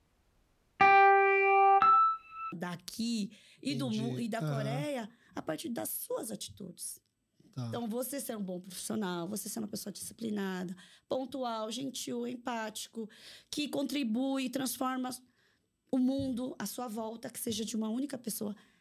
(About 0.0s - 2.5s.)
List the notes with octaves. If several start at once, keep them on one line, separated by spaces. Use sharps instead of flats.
G4
E6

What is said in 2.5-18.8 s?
daqui e, do, Entendi. e da Aham. Coreia, a partir das suas atitudes. tá. Então, você ser um bom profissional, você ser uma pessoa disciplinada, pontual, gentil, empático, que contribui e transforma o mundo à sua volta, que seja de uma única pessoa.